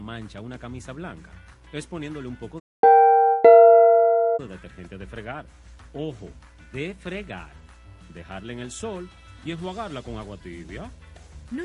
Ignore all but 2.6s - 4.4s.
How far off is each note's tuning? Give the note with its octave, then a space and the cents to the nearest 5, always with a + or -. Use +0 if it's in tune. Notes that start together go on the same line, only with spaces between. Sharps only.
A#4 +0 G5 +0
A#4 +0 E5 +45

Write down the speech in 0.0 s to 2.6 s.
mancha a una camisa blanca es poniéndole un poco